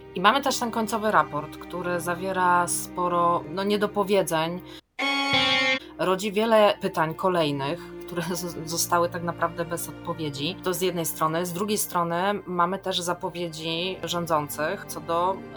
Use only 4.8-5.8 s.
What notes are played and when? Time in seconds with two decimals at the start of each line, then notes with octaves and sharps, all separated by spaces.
4.99 C#4 C#6
5.34 C4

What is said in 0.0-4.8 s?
I mamy też ten końcowy raport, który zawiera sporo no, niedopowiedzeń,